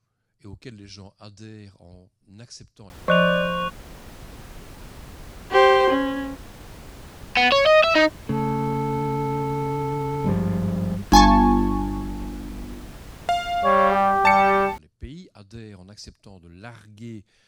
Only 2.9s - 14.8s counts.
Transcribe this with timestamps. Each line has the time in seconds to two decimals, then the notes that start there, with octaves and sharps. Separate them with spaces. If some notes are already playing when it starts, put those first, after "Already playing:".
3.08 F3 C5 D5 D#5 C#6 F#6 F7
5.51 G4 C5
5.90 C#4
7.37 B3
7.52 C#5
7.66 D#5
7.84 E5
7.95 D#4
8.29 C#3 A3 A4
10.24 G#1 G2 F3 G3 G#3
11.12 G1 G#5 A5 C#6
13.29 F5
13.64 G3 C#5
13.93 G4
14.25 G3 A5 C#7